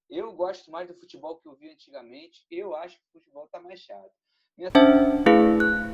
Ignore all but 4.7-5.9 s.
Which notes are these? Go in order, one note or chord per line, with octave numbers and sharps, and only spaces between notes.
C#4 D4 C5 E5 A5
A3 E4 G#4 B4 F5
F#6